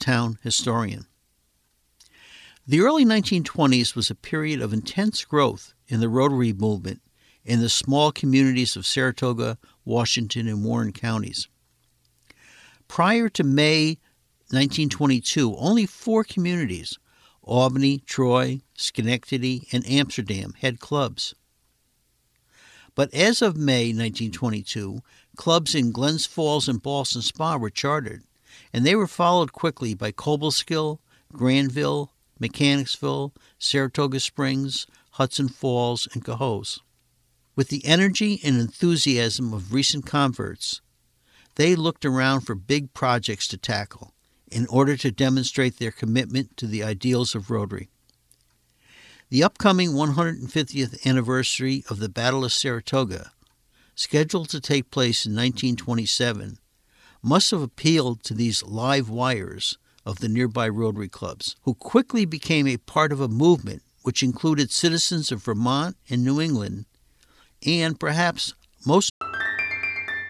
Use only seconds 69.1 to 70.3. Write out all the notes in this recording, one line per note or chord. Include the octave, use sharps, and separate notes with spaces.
E6
G6
A6
A#6
D7
C7
D7
C7
A6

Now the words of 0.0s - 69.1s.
Town historian. The early 1920s was a period of intense growth in the Rotary movement in the small communities of Saratoga, Washington, and Warren counties. Prior to May 1922, only four communities Albany, Troy, Schenectady, and Amsterdam had clubs. But as of May 1922, clubs in Glens Falls and Ballston Spa were chartered, and they were followed quickly by Cobleskill, Granville, Mechanicsville, Saratoga Springs, Hudson Falls, and Cohoes. With the energy and enthusiasm of recent converts, they looked around for big projects to tackle in order to demonstrate their commitment to the ideals of Rotary. The upcoming 150th anniversary of the Battle of Saratoga, scheduled to take place in 1927, must have appealed to these live wires of the nearby Rotary clubs, who quickly became a part of a movement which included citizens of Vermont and New England, and perhaps most